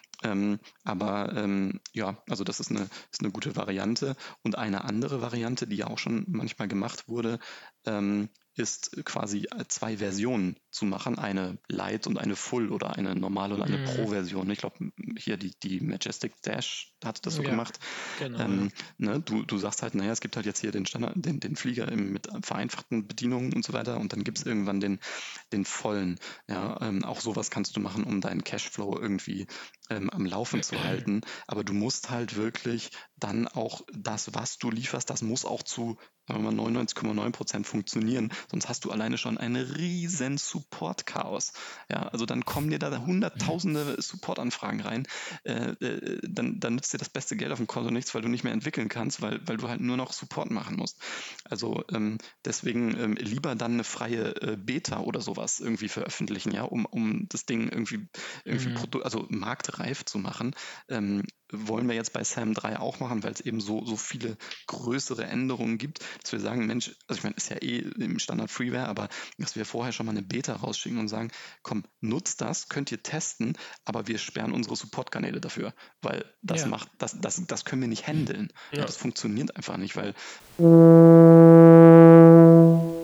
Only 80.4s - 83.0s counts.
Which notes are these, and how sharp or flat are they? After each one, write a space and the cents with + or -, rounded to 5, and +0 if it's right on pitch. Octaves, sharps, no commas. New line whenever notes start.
E3 +5